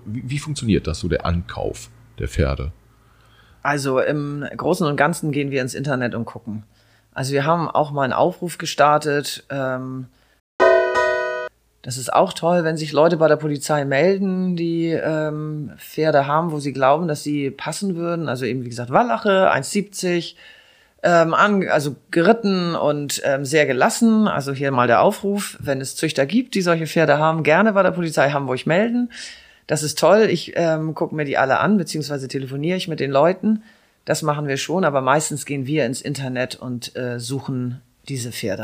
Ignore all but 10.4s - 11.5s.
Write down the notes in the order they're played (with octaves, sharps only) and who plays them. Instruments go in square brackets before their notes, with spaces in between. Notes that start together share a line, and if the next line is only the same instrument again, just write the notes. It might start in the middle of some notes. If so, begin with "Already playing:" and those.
[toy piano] F#4 A4 C#5 E5 [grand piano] B4 D#5
[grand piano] B4 D#5